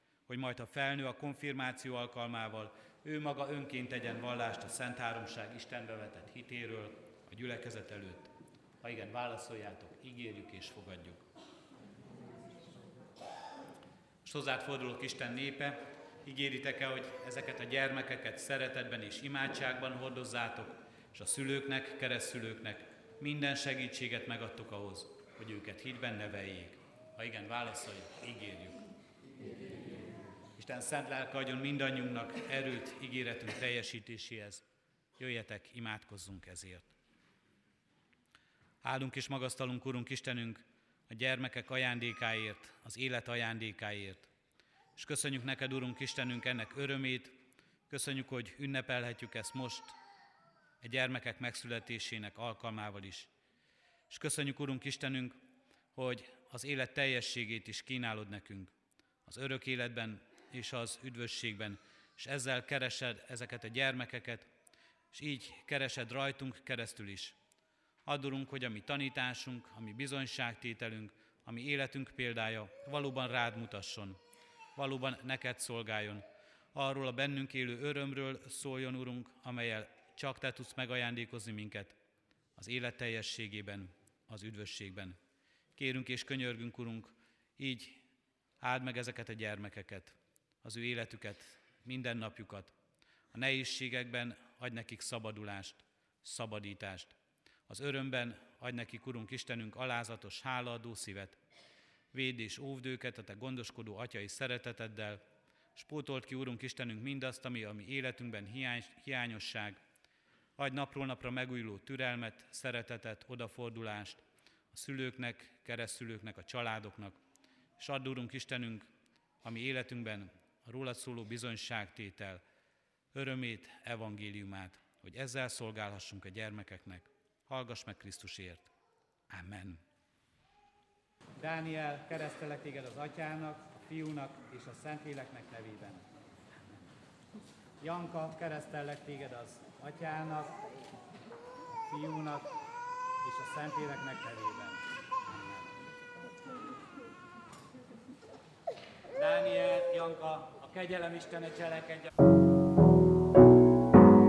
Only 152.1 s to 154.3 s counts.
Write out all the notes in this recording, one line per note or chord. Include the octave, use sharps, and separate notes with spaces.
F#2 C#3 E3 C#4
E2 B2 F#3
B1 B2 F#3 E4 C#5
G#2 F#3 B3 F#4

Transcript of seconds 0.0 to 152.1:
hogy majd ha felnő a konfirmáció alkalmával, ő maga önként tegyen vallást a Szent Háromság Istenbe vetett hitéről a gyülekezet előtt. Ha igen, válaszoljátok, ígérjük és fogadjuk. Most hozzád fordulok Isten népe, ígéritek-e, hogy ezeket a gyermekeket szeretetben és imádságban hordozzátok, és a szülőknek, keresztülőknek minden segítséget megadtok ahhoz, hogy őket hitben neveljék. Ha igen, válaszoljuk, ígérjük. Isten szent lelke adjon mindannyiunknak erőt ígéretünk teljesítéséhez. Jöjjetek, imádkozzunk ezért. Áldunk és magasztalunk, Urunk Istenünk, a gyermekek ajándékáért, az élet ajándékáért. És köszönjük neked, Urunk Istenünk, ennek örömét, köszönjük, hogy ünnepelhetjük ezt most, a gyermekek megszületésének alkalmával is. És köszönjük, Urunk Istenünk, hogy az élet teljességét is kínálod nekünk, az örök életben és az üdvösségben, és ezzel keresed ezeket a gyermekeket, és így keresed rajtunk keresztül is. Adorunk, hogy a mi tanításunk, a mi bizonyságtételünk, a mi életünk példája valóban rád mutasson, valóban neked szolgáljon, arról a bennünk élő örömről szóljon, Urunk, amelyel csak Te tudsz megajándékozni minket az élet teljességében, az üdvösségben. Kérünk és könyörgünk, Urunk, így áld meg ezeket a gyermekeket, az ő életüket, minden napjukat. A nehézségekben adj nekik szabadulást, szabadítást. Az örömben adj nekik, Urunk Istenünk, alázatos, hálaadó szívet. Védd és óvd őket a Te gondoskodó atyai szereteteddel, spótolt ki, Urunk Istenünk, mindazt, ami a mi életünkben hiány, hiányosság, Adj napról napra megújuló türelmet, szeretetet, odafordulást a szülőknek, keresztülőknek, a családoknak. és add, Úrunk Istenünk, ami életünkben a rólad szóló bizonyságtétel, örömét, evangéliumát, hogy ezzel szolgálhassunk a gyermekeknek. Hallgass meg Krisztusért. Amen. Dániel, keresztelek téged az atyának, a fiúnak és a szentléleknek nevében. Janka, keresztellek téged az atyának, fiúnak és a szentléleknek nevében. Dániel, Janka, a kegyelem Istene cselekedje